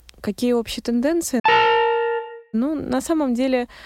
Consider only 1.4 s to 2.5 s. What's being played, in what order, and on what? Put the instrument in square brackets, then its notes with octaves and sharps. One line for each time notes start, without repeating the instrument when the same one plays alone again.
[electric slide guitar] A#4 A5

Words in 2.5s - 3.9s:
Ну, на самом деле,